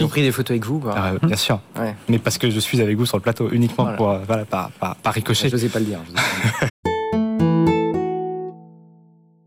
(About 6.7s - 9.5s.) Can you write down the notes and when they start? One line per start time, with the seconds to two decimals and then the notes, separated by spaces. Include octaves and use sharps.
6.85 A4
7.12 A3
7.39 E3
7.67 A4
7.94 F#4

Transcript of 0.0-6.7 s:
Ils ont pris des photos avec vous, quoi. Ah, bien sûr. Ouais. Mais parce que je suis avec vous sur le plateau uniquement voilà. pour voilà par, par, par ricochet. Je n'osais pas le dire.